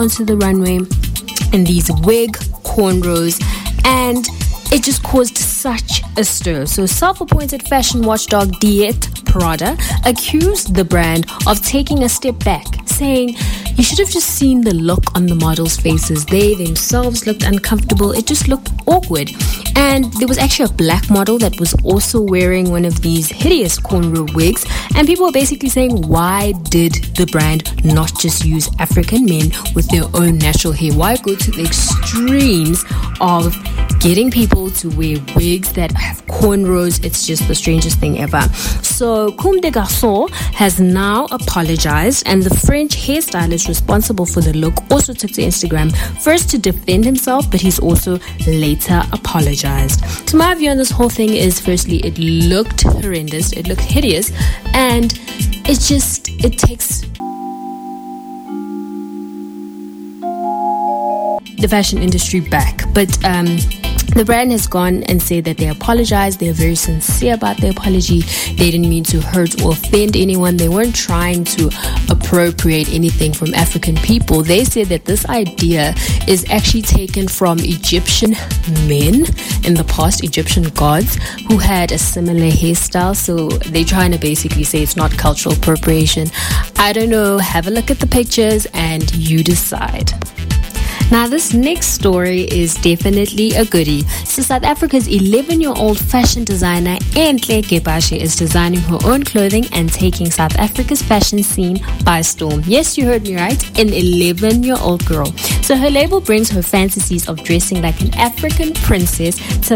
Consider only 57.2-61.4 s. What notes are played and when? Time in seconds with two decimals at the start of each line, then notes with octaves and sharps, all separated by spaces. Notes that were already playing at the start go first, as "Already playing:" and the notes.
Already playing: G3 B3 D4 F4 G5
58.46 G#3 D4 F4
60.22 G#3 C4 F4 F5
60.44 G#5
60.66 G#5
60.88 D5
61.10 D#5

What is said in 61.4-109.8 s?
the fashion industry back. But um, the brand has gone and said that they apologized. They're very sincere about their apology. They didn't mean to hurt or offend anyone. They weren't trying to appropriate anything from African people. They said that this idea is actually taken from Egyptian men in the past, Egyptian gods who had a similar hairstyle. So they're trying to basically say it's not cultural appropriation. I don't know. Have a look at the pictures and you decide. Now, this next story is definitely a goodie. So, South Africa's 11 year old fashion designer Enhle Gebashe is designing her own clothing and taking South Africa's fashion scene by storm. Yes, you heard me right, an 11 year old girl. So, her label brings her fantasies of dressing like an African princess to